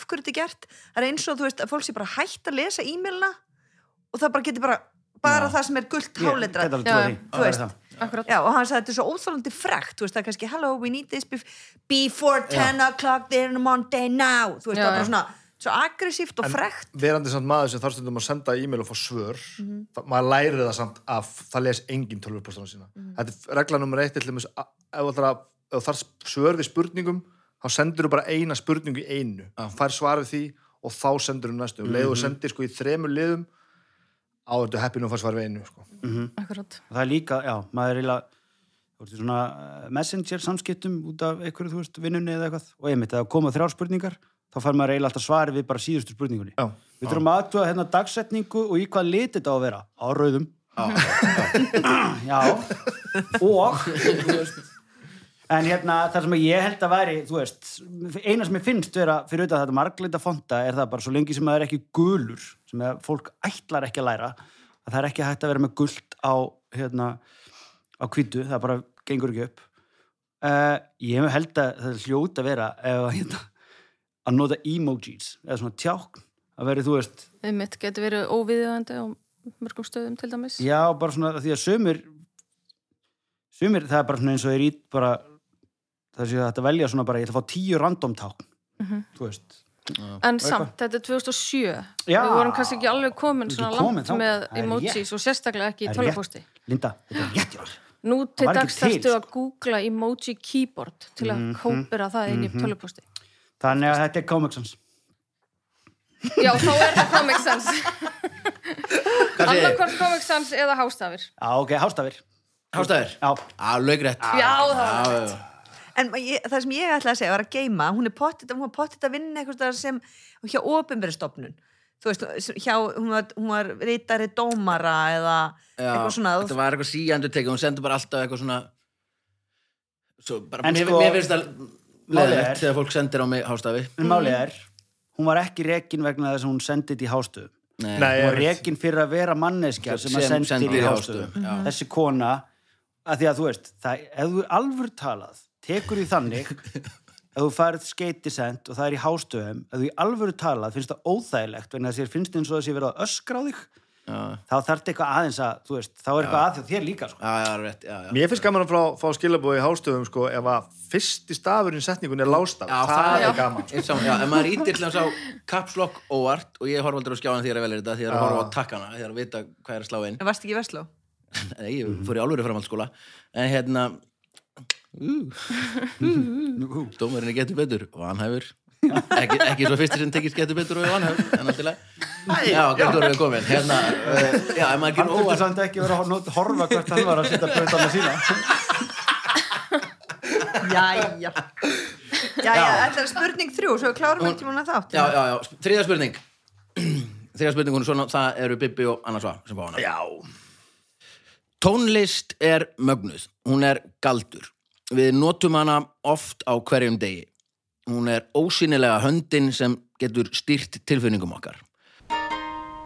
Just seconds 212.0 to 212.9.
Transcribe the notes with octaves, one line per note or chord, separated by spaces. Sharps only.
D#4 A#4 D5
D#4 C5 A#5 C6